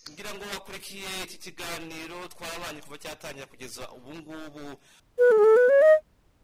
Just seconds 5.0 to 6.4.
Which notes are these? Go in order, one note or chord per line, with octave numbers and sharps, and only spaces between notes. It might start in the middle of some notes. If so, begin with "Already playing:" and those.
B4
A4
G#4
A4
B4
C#5
D#5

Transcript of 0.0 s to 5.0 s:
Ngira ngo wakurikiye iki kiganiro twabanye kuva cyatangira kugeza ubu ngubu